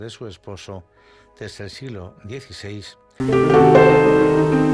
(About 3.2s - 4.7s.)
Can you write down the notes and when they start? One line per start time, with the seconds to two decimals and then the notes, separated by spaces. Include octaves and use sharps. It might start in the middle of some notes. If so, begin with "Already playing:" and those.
Already playing: C3
3.28 A3 G4
3.43 D#3
3.50 G4
3.54 F#4 A4
3.59 C3
3.74 G4 A4 C5
3.90 D#4
4.05 G3
4.21 D#3
4.37 D#4
4.52 C4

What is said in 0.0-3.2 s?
de su esposo desde el siglo XVI